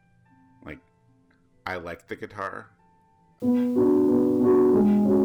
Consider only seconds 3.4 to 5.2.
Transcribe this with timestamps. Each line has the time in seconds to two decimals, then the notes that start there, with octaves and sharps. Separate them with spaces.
3.42 B3
3.75 D4 F#4
4.08 B3
4.40 D4 F#4
4.73 G#3
5.05 C#4 F#4